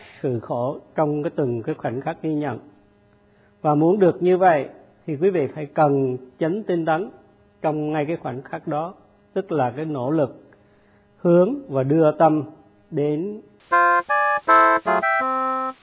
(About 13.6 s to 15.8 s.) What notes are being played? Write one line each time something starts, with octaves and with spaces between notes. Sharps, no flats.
F4 C5
D5 G#5
E4 A4 C5
F#3 A3 F4 G#4
E5 G5
C4